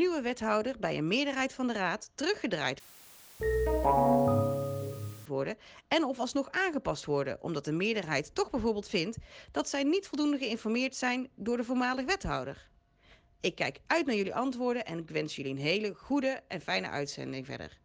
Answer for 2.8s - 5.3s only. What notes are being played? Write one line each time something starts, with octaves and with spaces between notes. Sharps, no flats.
B1 A4 A#6
D#4
C#3 A#5
B3
G#2 D#6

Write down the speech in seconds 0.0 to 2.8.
nieuwe wethouder bij een meerderheid van de raad teruggedraaid